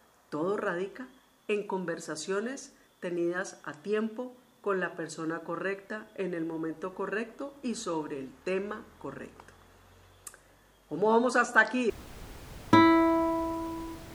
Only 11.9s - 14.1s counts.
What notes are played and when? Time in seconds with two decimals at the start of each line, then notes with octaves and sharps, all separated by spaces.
12.73 E4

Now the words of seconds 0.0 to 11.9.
todo radica en conversaciones tenidas a tiempo con la persona correcta, en el momento correcto y sobre el tema correcto. ¿Cómo vamos hasta aquí?